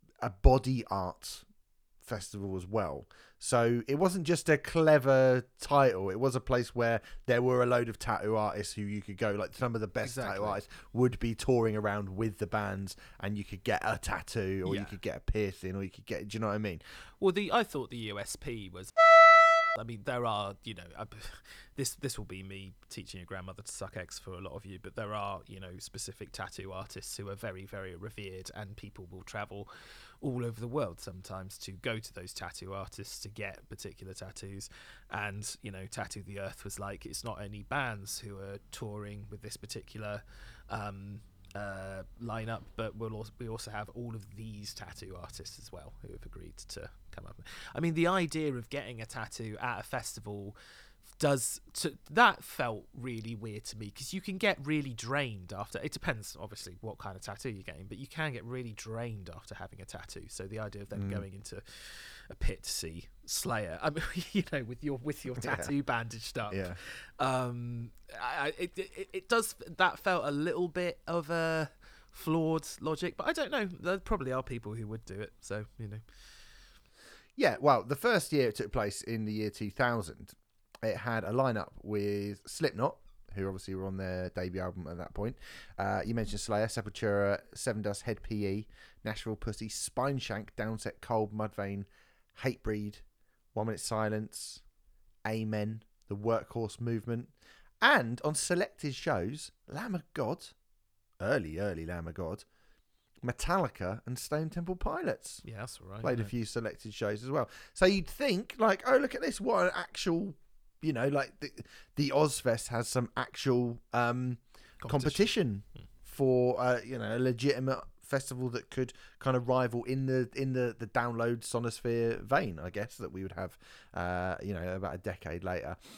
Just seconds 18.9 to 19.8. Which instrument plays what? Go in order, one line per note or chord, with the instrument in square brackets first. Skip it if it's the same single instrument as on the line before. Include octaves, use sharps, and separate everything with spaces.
[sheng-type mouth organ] E5